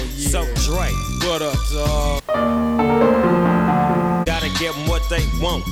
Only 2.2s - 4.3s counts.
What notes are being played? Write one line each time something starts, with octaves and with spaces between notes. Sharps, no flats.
D#5
D#2 D5
D#2
D3 A4
A#4
D2 C5
F3
D2
D3
F3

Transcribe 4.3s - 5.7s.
gotta give 'em what they want.